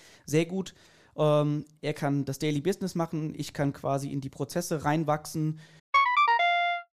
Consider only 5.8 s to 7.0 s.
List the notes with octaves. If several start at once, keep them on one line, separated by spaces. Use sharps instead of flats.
C#6
B5
D6
A#5
F5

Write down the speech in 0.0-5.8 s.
sehr gut. Ähm, er kann das Daily Business machen, ich kann quasi in die Prozesse reinwachsen